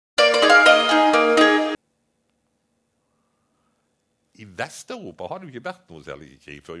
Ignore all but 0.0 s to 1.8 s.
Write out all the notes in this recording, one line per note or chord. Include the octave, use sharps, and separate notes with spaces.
A#3 D5
D5
D#4 G#4
F5
A#3 D#5
D#4 G#4
A#3
D#4 G#4